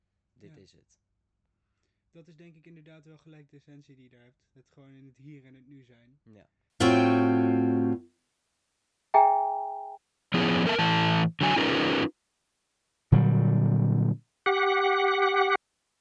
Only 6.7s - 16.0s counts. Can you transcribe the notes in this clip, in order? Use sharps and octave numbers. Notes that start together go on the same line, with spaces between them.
A2 C4 F4 F#4 C#5 G5
G#4 E5 G5 G#5 A#5
F3 B3 C#4 E4 G#4
A4 A#4 E5 A5
A2 E3 A3 A5
D3 F#3 G#5
C#4 D#4 F4 G#4 A#4 B4
A#2 D3 F#3 G3
G4 F#5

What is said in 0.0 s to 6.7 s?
Dit Ja. is het. Dat is denk ik inderdaad wel gelijk de essentie die je daar hebt. Het gewoon in het hier en het nu zijn. Ja,